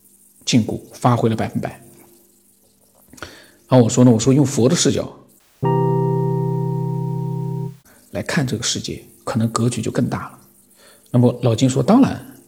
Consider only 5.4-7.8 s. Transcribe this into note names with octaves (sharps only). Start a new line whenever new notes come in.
C3 E3 G4 A#5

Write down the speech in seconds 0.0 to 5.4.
禁锢，发挥了百分百。然后我说呢，我说用佛的视角